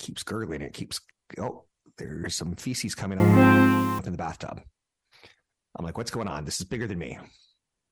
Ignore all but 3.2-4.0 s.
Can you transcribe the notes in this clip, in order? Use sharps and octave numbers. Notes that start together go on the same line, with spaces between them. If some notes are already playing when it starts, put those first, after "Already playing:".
Already playing: G#2 F3
C4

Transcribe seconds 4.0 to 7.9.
up in the bathtub. I'm like, what's going on? This is bigger than me.